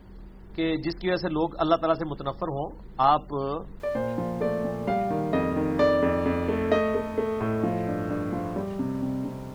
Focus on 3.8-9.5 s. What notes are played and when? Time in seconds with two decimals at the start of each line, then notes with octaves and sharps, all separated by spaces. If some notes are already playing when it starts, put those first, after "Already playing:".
3.83 D5
3.95 A#2 C5
4.18 F3
4.41 A3 D5
4.64 A#2
4.87 G3 F5
5.10 D#3
5.33 F2 D#5
5.56 D#3
5.79 F2 D5
6.02 F2
6.25 F2
6.48 A3
6.72 A3 D#5
6.95 A3
7.18 A3
7.41 A2
7.63 F3
7.87 G2
8.09 G2
8.33 F3
8.56 G3
8.79 C3
9.02 C3
9.25 C3